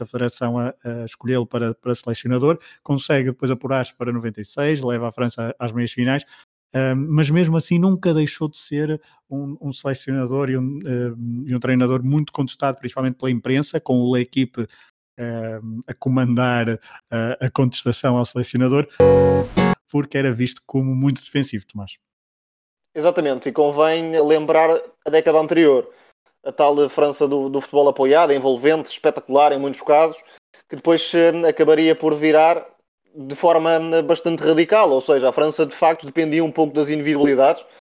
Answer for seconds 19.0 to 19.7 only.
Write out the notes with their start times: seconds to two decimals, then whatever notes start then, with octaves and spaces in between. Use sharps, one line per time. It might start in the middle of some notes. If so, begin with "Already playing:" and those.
Already playing: F#2 C#3 F#3 A#3 B4
19.57 C#3 F#3 A#3 C#5